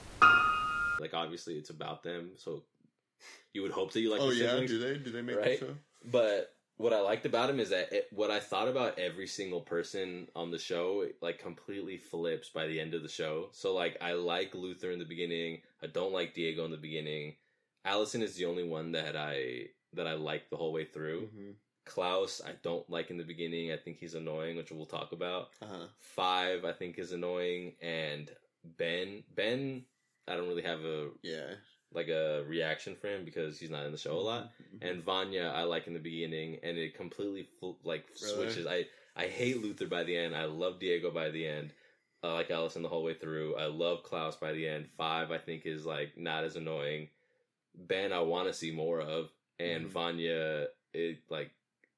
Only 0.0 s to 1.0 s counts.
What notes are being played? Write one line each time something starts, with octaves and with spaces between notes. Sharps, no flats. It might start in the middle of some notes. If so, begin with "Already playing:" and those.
D#6 F6 D#7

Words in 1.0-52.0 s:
Like obviously, it's about them, so you would hope that you like. oh the yeah, siblings. do they do they make Right? the show? But what I liked about him is that it, what I thought about every single person on the show, like completely flips by the end of the show. So like I like Luther in the beginning. I don't like Diego in the beginning. Allison is the only one that I that I like the whole way through. Mhm. Klaus, I don't like in the beginning. I think he's annoying, which we'll talk about. Uh-huh. Five, I think is annoying, and Ben, Ben, I don't really have a Yeah, like a reaction for him because he's not in the show a lot Mhm. and Vanya I like in the beginning, and it completely fl- like Really? switches. I I hate Luther by the end. I love Diego by the end. I like Allison the whole way through. I love Klaus by the end. Five I think is like not as annoying. Ben I want to see more of, and Mhm. Vanya it like